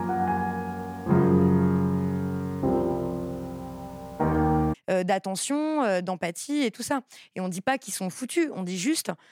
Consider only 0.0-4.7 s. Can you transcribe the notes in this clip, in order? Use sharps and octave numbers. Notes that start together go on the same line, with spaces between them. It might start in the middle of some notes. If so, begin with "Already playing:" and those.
Already playing: F#2 F3 A#3 A#4 G#5
F#5
G#5
F#2 C#3 F3
C2 C3 F3 C4
D#2 D#3 A#3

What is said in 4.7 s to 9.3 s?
d'attention, d'empathie et tout ça. Et on dit pas qu'ils sont foutus, on dit juste